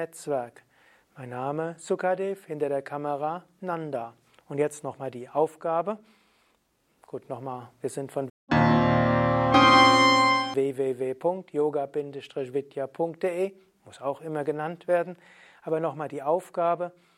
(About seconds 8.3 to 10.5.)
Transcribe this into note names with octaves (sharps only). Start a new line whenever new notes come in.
D#2 A#2 A#3 C4
C#4 G5 C6 D#6